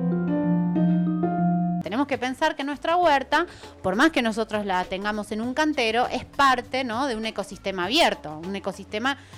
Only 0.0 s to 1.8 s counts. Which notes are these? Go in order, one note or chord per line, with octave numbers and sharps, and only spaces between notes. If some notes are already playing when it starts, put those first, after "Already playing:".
Already playing: F3 B3 C4
F4
D4
F3
F3 D#4
D#4
F4
F3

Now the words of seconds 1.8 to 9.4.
Tenemos que pensar que nuestra huerta, por más que nosotros la tengamos en un cantero, es parte ¿no? de un ecosistema abierto. Un ecosistema